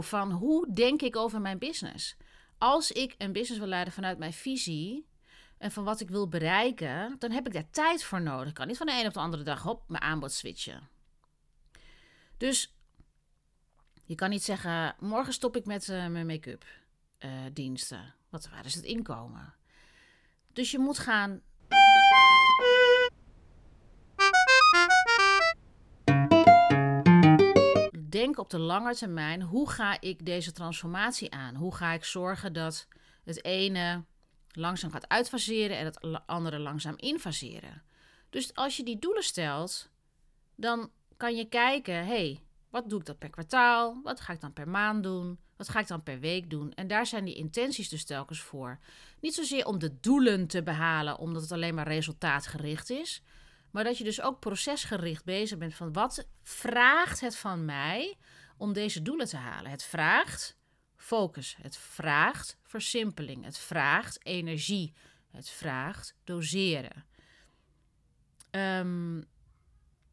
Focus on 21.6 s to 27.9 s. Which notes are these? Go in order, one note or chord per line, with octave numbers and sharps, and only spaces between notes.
G5
C6
B4
G4
F#5
C5
D#6
F4
F#5
A#4
G4
E5
C#3
E4
F5
C#3
F3
D#3
G4
C#5
D#5